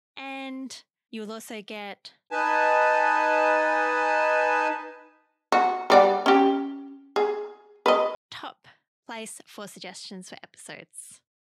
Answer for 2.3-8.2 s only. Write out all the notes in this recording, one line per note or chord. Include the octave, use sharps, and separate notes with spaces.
D#4 B4 G#5 A5
F#4
G3 D5 F#5
C#4 G4
G#4
B4 D#5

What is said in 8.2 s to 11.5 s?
top place for suggestions for episodes.